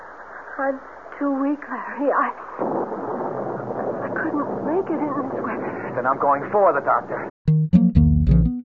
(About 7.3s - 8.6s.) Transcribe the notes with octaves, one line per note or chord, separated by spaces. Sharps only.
D#3
F3 F#3 G#3 A#3
B1 E2 D#3 A#3
A#1 C#3 E3
B3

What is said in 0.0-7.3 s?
I'm too weak, Larry. I. I couldn't make it in this weather. Then I'm going for the doctor.